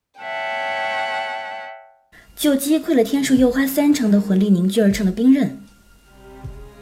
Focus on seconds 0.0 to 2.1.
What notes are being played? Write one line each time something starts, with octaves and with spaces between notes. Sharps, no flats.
C#5 E5 F#5 G5 A5